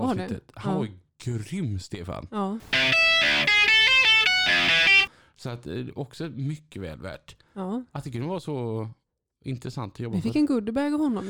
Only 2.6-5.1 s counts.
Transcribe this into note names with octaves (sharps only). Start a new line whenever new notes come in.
C3
E5
D2
G#4
A4
C5
A4
F#5
F2
E3
G4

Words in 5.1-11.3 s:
Ja. Så att, eh, också mycket väl värt. Ja. Att det kunde vara så intressant att jobba Vi fick för. en goodiebag av honom.